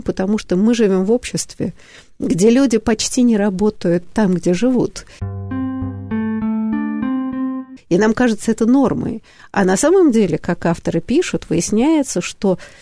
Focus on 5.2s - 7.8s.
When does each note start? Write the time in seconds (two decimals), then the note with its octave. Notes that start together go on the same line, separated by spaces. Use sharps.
5.22 G2
5.51 C4
5.82 G2
6.11 A3
6.42 A3
6.73 D4
7.02 C4
7.33 C4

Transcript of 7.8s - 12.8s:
И нам кажется это нормой. А на самом деле, как авторы пишут, выясняется, что